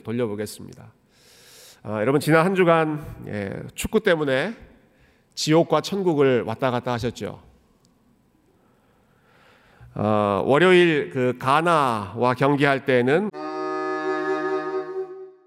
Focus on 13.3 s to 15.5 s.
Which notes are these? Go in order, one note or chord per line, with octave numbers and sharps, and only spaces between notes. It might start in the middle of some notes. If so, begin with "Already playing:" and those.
D#3 F#4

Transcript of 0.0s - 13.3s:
돌려보겠습니다. 어, 여러분 지난 한 주간 예, 축구 때문에 지옥과 천국을 왔다 갔다 하셨죠. 어, 월요일 그 가나와 경기할 때는